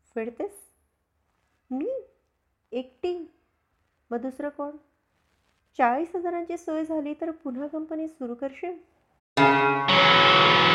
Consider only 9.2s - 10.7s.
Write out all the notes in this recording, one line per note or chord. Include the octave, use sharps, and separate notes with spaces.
C#3
E3 F#3